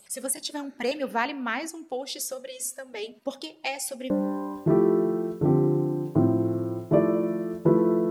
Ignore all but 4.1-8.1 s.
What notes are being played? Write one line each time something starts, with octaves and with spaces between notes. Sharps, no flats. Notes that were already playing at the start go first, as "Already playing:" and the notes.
Already playing: G3 D4 G4 C5
F3 A3 E4 G4
D3 F3 C4 G4
A2 F3 C4
F3 A3 E4 A4 D5
F3 A3 E4 B4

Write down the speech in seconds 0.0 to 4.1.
Se você tiver um prêmio, vale mais um post sobre isso também, porque é sobre